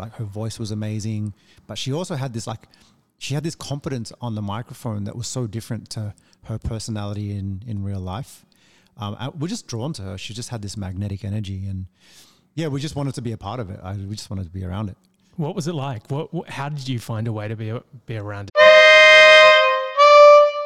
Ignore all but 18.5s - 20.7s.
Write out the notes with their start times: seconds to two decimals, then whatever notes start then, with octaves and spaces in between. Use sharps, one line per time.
18.58 C5 D#5
19.98 D5